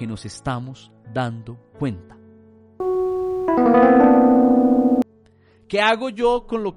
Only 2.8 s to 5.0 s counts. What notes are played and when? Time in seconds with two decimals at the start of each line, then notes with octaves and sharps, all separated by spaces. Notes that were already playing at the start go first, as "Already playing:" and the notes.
Already playing: F#4
3.48 E4
3.57 B3
3.66 A#3
3.74 B3
3.83 C4
4.00 D4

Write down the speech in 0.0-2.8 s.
que nos estamos dando cuenta?